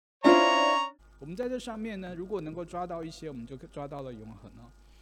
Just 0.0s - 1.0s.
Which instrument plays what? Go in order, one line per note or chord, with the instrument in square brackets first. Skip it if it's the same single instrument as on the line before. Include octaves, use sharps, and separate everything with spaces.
[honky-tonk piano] C#4 D4 [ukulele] E4 F4 C5 [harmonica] C#5 A#5